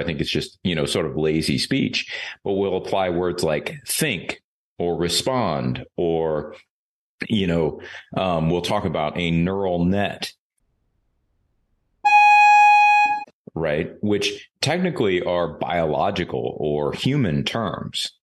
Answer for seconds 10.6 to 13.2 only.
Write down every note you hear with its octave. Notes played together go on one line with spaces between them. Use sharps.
G#5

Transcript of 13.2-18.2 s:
right? Which technically are biological or human terms.